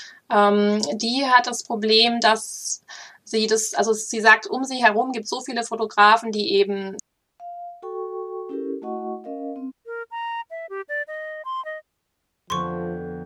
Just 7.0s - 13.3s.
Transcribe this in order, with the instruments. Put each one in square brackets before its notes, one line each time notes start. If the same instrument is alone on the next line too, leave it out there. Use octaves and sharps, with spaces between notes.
[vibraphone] F5
F#4 A4 G5 C#6
C#4 E4 G4 A4 A#4
A3 E4 F#4 D#5 F#5 C#6
C#4 A#4 D#5 F5
C4
[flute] A#4
A#5
E5
G4
D5
D#5
C6
D#5
[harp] F2 D3 B3 [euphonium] F3 [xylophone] C6 C#6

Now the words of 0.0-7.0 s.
ähm, die hat das Problem, dass sie das, also sie sagt, um sie herum gibt es so viele Fotografen, die eben,